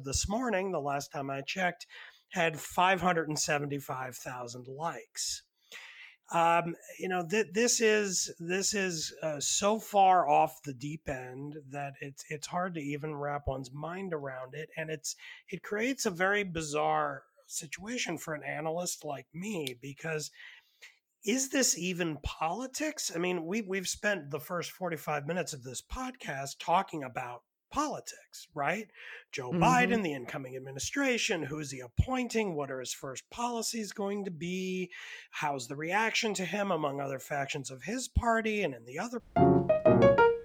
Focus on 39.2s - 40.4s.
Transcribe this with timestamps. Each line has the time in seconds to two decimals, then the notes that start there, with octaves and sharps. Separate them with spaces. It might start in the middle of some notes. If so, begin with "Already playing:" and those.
39.36 F2 C#3 F#3 F5
39.69 D#5
39.85 C2 A#2 F#3 D#5
40.02 C#5
40.18 A#4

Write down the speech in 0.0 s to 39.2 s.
this morning, the last time I checked, had 575,000 likes. Um, you know, th- this is this is uh, so far off the deep end that it's it's hard to even wrap one's mind around it, and it's it creates a very bizarre situation for an analyst like me because is this even politics? I mean, we we've spent the first 45 minutes of this podcast talking about politics, right? Joe mm-hmm. Biden, the incoming administration, who is he appointing? What are his first policies going to be? How's the reaction to him among other factions of his party and in the other